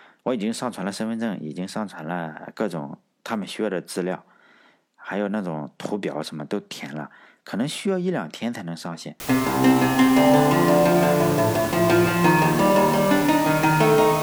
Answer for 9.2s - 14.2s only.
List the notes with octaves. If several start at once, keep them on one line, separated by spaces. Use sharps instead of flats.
C3
C2
C4
C3
C4
D2
D3
F3
D2
F3
D3
A2
A2
A2
F3
F3
F3
D#3
D#2
G3
D#2
G3
D4
D#4
D#3
D#3
A3
D#4